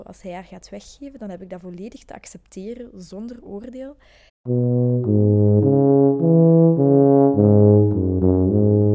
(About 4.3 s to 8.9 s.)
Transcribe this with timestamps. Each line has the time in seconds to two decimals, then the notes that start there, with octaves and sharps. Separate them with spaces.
4.47 B2
5.06 G#2
5.63 C#3
6.21 E3
6.78 C#3
7.36 G#2
7.93 F#2
8.21 F#2
8.50 G#2